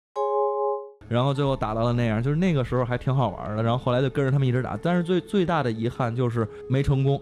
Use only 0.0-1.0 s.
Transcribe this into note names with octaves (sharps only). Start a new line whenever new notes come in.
G#4 C#5 G#5 C6